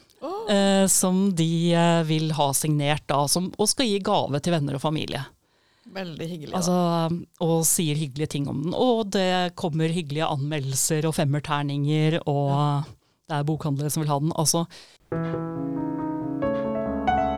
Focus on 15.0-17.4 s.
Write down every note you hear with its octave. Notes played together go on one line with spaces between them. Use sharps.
E3
E3
C#3
D#4
D#4
C#3
A3 C#5
A3
E5
C#2
C#2 F#5
E5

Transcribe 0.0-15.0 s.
Oh. Uh, som de uh, vil ha signert da, som, og skal gi gave til venner og familie. veldig hyggelig. Altså, og sier hyggelige ting om den. Og det kommer hyggelige anmeldelser og femmerterninger, og det er bokhandlere som vil ha den. Altså,